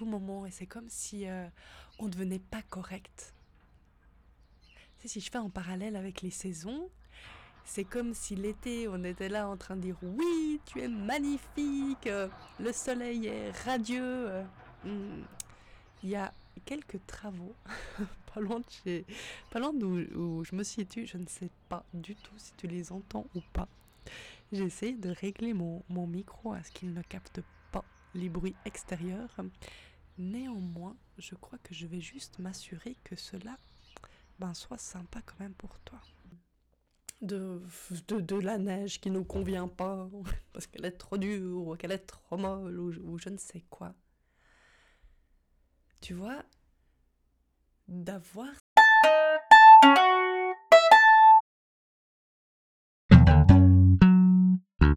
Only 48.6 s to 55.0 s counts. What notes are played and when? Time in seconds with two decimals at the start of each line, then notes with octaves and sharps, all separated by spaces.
48.77 A5
49.04 D#4
49.51 A5
49.82 C#4
49.96 F#4
50.72 E5
50.91 A5
53.11 D#2 B2 F3 F#3
53.26 D#2 D3
53.49 F#2 C#4
54.02 F#3
54.81 D2